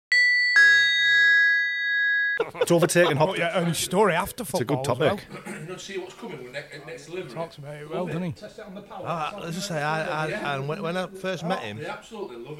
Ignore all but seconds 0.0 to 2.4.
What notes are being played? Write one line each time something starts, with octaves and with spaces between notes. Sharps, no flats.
B6
G#6